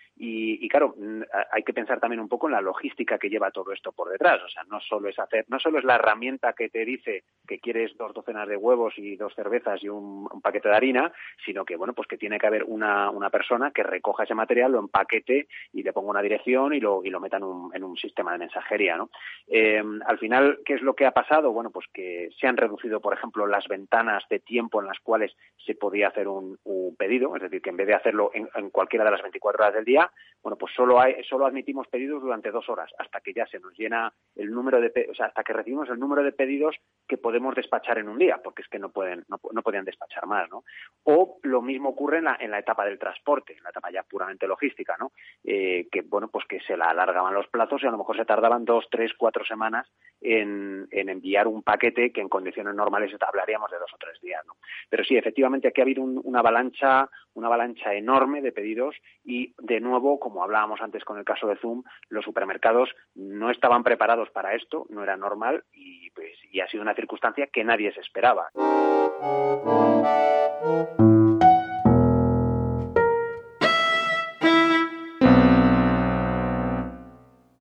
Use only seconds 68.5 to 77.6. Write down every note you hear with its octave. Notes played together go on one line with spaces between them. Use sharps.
C#4 D#4 G4 A#4 C5
C#3 D4 G#4 F#5
A2 D3 A#3 D4 E4
A4 D5 E5 F#5
E3 A#4
A2
F#5
E1
A#4
E5
E4 E5
B1 B3 C4